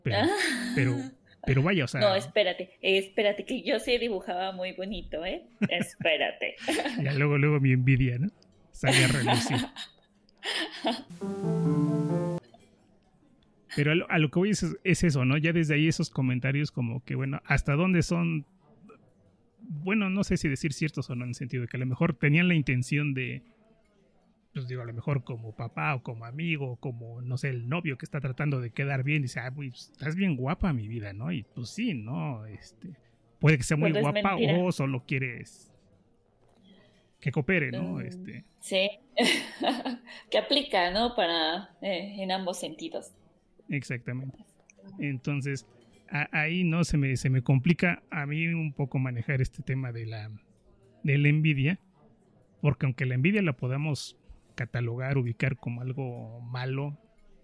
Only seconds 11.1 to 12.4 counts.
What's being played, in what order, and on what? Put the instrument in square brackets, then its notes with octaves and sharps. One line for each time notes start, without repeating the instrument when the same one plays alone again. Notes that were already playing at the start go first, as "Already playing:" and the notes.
Already playing: [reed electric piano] F3
[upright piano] G3
[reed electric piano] E3 [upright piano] A3
[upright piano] D3
A3
F3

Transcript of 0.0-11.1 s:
Pero, pero, pero vaya, o sea. No, espérate, espérate, que yo sí dibujaba muy bonito, ¿eh? Espérate. ya luego, luego mi envidia, ¿no? Salía a.